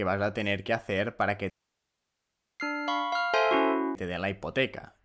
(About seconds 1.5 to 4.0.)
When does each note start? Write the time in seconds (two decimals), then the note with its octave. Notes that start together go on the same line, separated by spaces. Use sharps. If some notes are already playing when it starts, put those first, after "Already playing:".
2.60 D4 F6 C7
2.88 F5 B5 C#6
3.12 F5 F6
3.34 A4 C5 E5 G#5 C6
3.51 C#4 E4 F#4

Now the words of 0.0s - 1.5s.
vas a tener que hacer para que